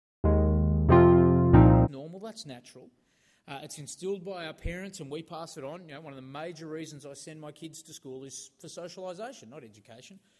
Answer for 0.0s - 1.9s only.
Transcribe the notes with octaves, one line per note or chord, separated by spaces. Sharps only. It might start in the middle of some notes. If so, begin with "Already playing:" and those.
D#2 D#3 G#3
F2 C3 F3 C4 F4
C2 A#2 F3 C4 D#4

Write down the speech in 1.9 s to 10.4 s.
normal, that's natural. Uh, it's instilled by our parents and we pass it on. You know, one of the major reasons I send my kids to school is for socialisation, not education.